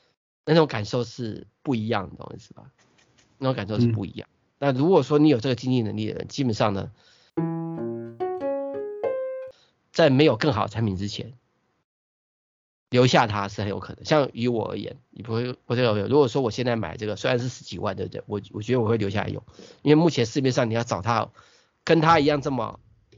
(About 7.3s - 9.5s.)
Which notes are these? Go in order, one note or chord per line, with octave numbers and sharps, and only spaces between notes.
E3
A#2
F#4
C#4
G#4
C5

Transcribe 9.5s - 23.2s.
在没有更好的产品之前，留下它是很有可能。像于我而言，你不会不会有。如果说我现在买这个，虽然是十几万，对不对？我我觉得我会留下来用，因为目前市面上你要找它跟它一样这么